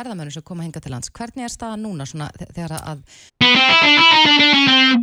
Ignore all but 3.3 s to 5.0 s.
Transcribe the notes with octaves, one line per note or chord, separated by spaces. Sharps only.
B3
C4
E4
D4
E4
D#4
D4
D4
C#4
C4